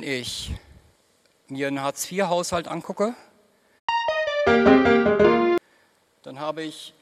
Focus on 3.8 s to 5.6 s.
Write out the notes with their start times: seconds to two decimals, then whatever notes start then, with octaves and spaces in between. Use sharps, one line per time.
3.88 A#5
4.08 D#5
4.27 D5
4.46 A#3 G4
4.66 G#3 C4
4.85 A#3
5.06 G#3
5.19 G#3
5.24 A#3 F4